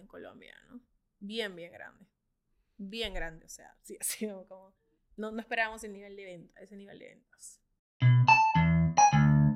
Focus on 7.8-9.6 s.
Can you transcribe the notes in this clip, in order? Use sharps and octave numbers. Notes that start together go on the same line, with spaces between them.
B2
A5
E2
G#5
D2